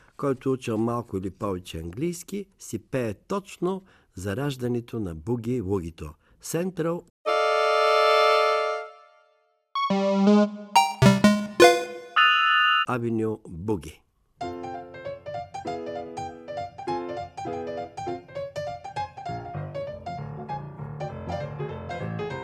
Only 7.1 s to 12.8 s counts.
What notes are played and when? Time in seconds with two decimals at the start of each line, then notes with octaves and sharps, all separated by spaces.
7.27 A4 D5 D#5 F5
9.75 C#6
9.90 G3
10.27 G#3
10.76 G5 A#5
11.02 C3 G3
11.24 G#3
11.60 F4 B4 F5
12.16 D#6 E6 F#6 A6 D#7 F7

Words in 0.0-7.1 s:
който учил малко или повече английски, си пее точно за раждането на буги-вугито– Central